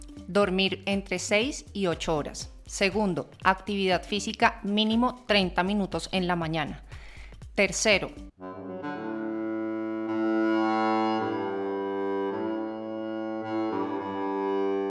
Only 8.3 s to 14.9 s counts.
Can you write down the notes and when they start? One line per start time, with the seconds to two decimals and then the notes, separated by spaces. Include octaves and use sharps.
8.40 F#2
8.54 G2
8.68 F#3
8.82 D3
8.95 A2
10.08 A2
11.20 G2
12.32 A2
13.43 A2
13.71 G2
14.00 G2